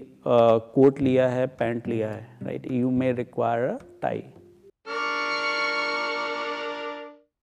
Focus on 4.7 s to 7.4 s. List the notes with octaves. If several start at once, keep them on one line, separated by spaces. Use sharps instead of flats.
D4 A#4 D5 C#6 F6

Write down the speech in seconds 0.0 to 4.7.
कोट लिया है पैंट लिया है right you may require a tie